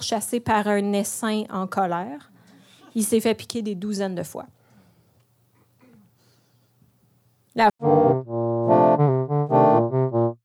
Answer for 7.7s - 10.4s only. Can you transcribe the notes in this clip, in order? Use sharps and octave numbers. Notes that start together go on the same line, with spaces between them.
G2 D3 D#3 A#3
C3
A#2
C3 F3 A3 D4
D3
C3
D3
C3 D#3 A3 D4
A#2
C3
A#2